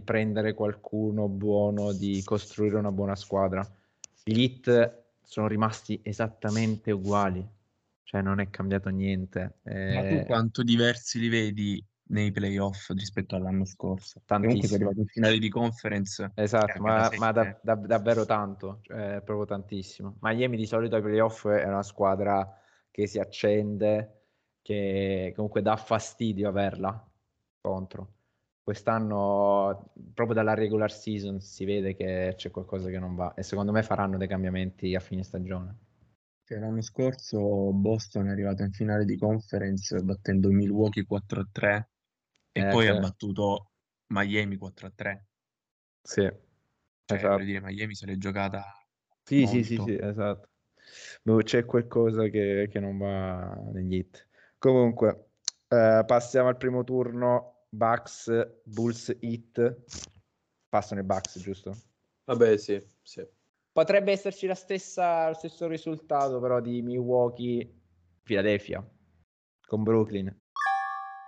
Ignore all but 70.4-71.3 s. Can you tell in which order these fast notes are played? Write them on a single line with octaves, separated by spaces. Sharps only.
C#6 D6 A6 G#6 G5